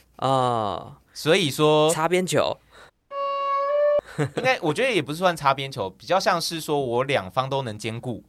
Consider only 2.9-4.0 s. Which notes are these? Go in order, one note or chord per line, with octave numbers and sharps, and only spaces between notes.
C#5
D5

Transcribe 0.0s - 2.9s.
啊，哦、所以说擦边球，